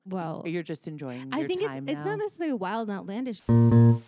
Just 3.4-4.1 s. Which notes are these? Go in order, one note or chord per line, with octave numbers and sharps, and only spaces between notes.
A#2
A#2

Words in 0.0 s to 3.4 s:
Well, you're just enjoying your I think it's time it's now. not necessarily wild and outlandish.